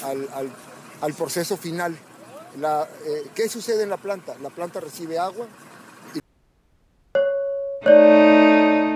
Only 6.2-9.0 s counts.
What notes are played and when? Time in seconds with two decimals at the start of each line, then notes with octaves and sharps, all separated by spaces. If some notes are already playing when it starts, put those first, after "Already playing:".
7.15 C#5
7.86 A3 D#4 C#5 D5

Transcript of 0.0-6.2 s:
al, al proceso final eh, ¿Qué sucede en la planta? La planta recibe agua y